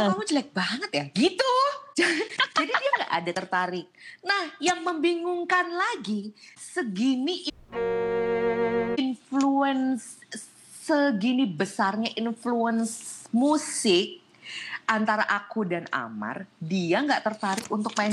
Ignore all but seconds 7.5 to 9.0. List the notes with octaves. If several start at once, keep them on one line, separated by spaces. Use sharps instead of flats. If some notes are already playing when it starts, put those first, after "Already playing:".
A#2 F#3 A#3